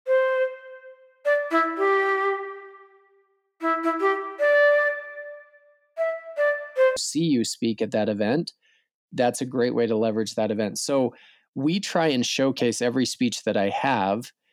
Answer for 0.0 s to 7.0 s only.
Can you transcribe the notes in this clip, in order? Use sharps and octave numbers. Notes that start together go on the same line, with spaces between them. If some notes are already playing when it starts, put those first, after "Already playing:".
C5
D5
E4
G4
E4
E4
G4
D5
E5
D5
C5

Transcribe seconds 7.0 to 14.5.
see you speak at that event, that's a great way to leverage that event. So we try and showcase every speech that I have